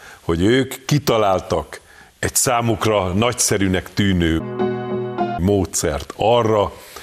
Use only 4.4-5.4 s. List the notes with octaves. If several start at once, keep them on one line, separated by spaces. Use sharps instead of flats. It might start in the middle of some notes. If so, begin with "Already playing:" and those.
Already playing: B2 G#3 F#4
B2 G#3 F#4
B2 G#3
B2 G#3 F4